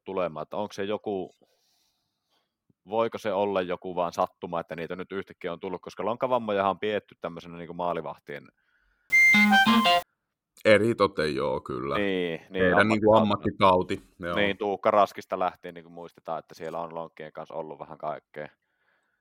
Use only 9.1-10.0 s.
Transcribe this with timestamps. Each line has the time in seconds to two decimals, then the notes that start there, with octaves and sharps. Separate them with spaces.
9.12 C7
9.34 G#3
9.50 G5
9.67 A3 A#3 C6
9.85 C5 F5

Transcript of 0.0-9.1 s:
tulemaan, että onko se joku, voiko se olla joku vaan sattuma, että niitä nyt yhtäkkiä on tullut, koska lonkavammojahan on pietty tämmöisenä niin kuin maalivahtien